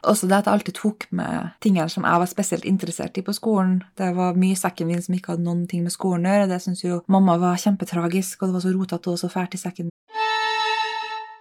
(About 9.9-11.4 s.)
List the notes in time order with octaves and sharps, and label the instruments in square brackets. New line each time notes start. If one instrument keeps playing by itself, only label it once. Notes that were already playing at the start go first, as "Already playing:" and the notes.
[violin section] A4 A5 A#5 E6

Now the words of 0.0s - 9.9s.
Også det at jeg alltid tok med tingene som jeg var spesielt interessert i på skolen. Det var mye sekken min som ikke hadde noen ting med skolen å gjøre, det syntes jo mamma var kjempetragisk, og det var så rotete og så fælt i sekken